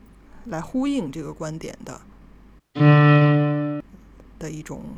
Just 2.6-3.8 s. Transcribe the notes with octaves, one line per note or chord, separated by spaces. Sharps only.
D3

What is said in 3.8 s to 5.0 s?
的一种